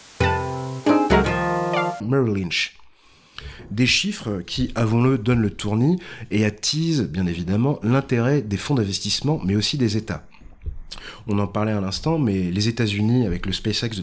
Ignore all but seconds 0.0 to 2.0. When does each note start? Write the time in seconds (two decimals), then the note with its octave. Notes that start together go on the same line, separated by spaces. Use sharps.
0.20 F2 C3 B4 A5
0.86 C4 D4 D#4 G#4
1.10 C#2 F#3 G#3 A3 C4 A#4
1.24 D#3 F3 F4
1.73 D5 F5